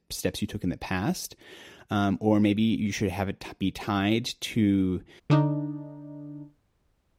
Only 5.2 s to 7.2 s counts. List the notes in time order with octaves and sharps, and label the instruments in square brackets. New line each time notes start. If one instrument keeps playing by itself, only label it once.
[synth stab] D3 D4 D#4